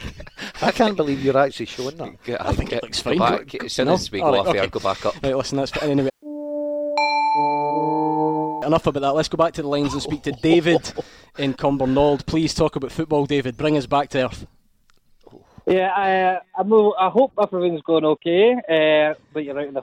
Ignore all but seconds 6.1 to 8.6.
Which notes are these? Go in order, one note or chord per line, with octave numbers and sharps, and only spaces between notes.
D4
A5
D3
D#3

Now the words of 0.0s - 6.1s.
I can't believe you're actually showing that. I think it looks go fine. Back, Go- as soon no? as we go Alright, off here, okay. go back up. Right, listen, that's anyway.